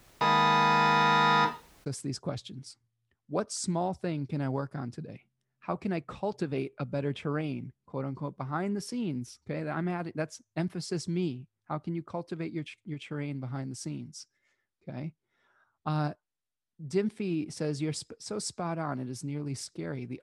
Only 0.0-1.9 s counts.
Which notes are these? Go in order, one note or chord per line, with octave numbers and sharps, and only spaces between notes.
D#3 G#3 A#3 B4 A5 D#6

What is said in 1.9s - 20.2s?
us these questions. What small thing can i work on today how can I cultivate a better terrain, quote unquote, behind the scenes? Okay, I'm adding that's emphasis me. How can you cultivate your your terrain behind the scenes? Okay. Uh, Dimphy says you're sp- so spot on. It is nearly scary. The